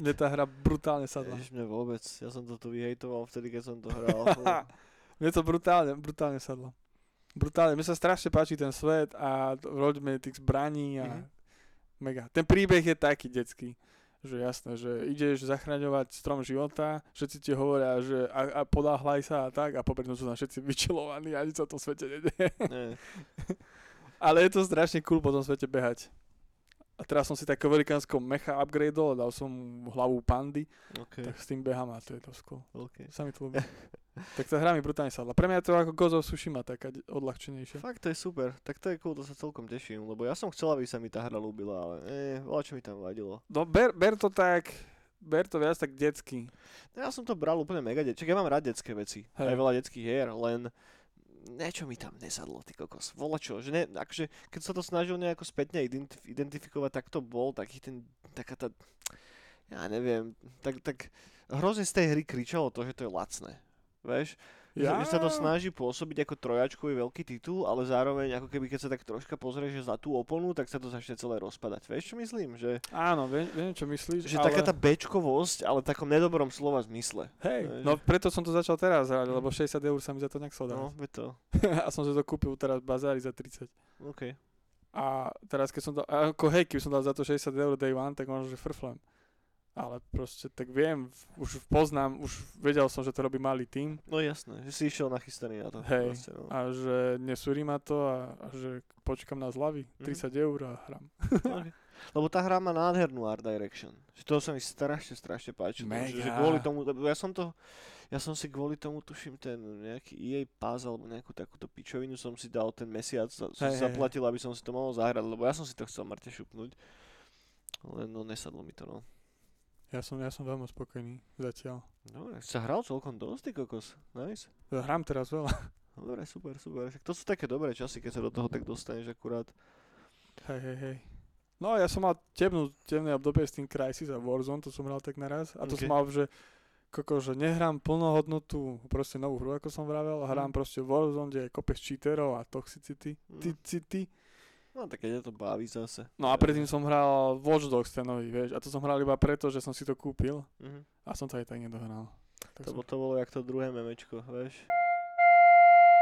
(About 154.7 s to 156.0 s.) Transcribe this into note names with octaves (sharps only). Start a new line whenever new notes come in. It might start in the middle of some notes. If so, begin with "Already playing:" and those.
Already playing: F5
F5